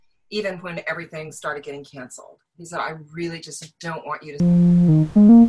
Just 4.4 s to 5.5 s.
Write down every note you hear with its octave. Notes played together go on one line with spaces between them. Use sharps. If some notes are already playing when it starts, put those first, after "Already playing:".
Already playing: F3
D#3
G#3
A#3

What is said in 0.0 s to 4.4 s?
Even when everything started getting canceled, he said, I really just don't want you to